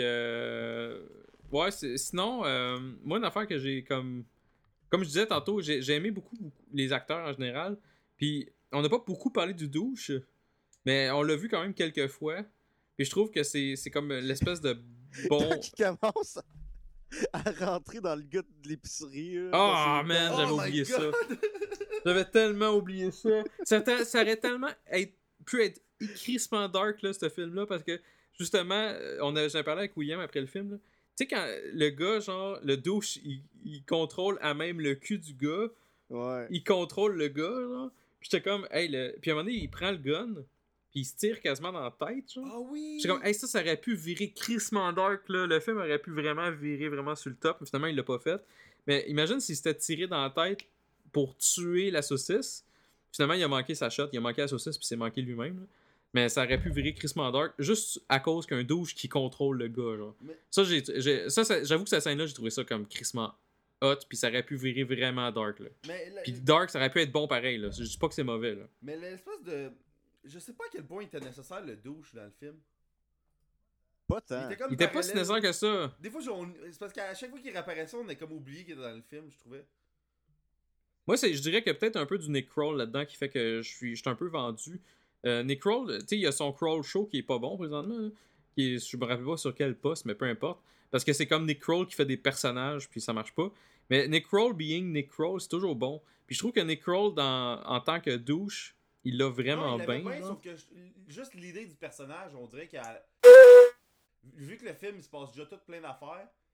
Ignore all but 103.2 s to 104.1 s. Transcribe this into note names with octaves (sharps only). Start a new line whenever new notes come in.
B4
C5
B4